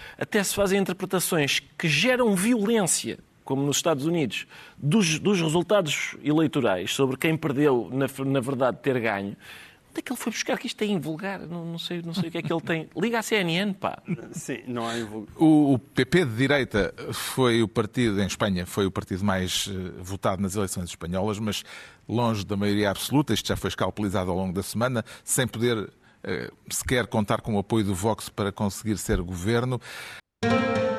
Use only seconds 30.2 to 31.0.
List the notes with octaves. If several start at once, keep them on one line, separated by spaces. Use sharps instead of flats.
A#3
C4
A#3
A3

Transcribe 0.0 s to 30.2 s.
até se fazem interpretações que geram violência, como nos Estados Unidos, dos, dos resultados eleitorais sobre quem perdeu, na, na verdade, ter ganho, Onde é que ele foi buscar que isto é invulgar? Não, não, sei, não sei o que é que ele tem. Liga à CNN, pá. Sim, não há invulgar. O, o, PP de direita foi o partido, em Espanha, foi o partido mais uh, votado nas eleições espanholas, mas longe da maioria absoluta. Isto já foi escalpelizado ao longo da semana, sem poder uh, sequer contar com o apoio do Vox para conseguir ser governo